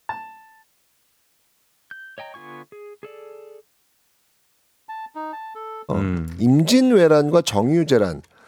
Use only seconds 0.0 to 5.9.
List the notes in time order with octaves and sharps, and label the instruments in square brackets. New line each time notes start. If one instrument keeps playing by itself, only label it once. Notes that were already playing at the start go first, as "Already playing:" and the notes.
[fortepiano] A5
[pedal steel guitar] G6
C#5 D#5 G5 A#5
D3 B3 F4 G#5 C#6
G#4
G#4 A4 D5
[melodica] A5
D#4
A5
A4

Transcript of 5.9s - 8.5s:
음. 임진왜란과 정유재란